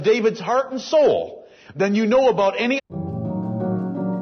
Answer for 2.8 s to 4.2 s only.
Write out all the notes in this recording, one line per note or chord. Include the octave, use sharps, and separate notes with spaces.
F#2 C#3 E3 G3
A2
F#3 A#3 D#4 F#4
A2
F#3 A#3 D#4 F#4
C#3
F#3 A#3 D4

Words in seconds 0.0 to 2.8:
David's heart and soul than you know about any